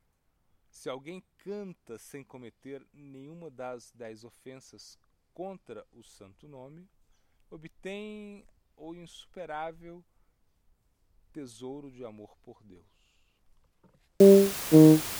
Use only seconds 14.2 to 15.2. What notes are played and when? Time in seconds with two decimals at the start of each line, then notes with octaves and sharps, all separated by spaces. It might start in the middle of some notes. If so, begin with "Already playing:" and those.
Already playing: G3
14.72 D#3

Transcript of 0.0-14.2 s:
Se alguém canta sem cometer nenhuma das dez ofensas contra o santo nome, obtém o insuperável tesouro de amor por Deus.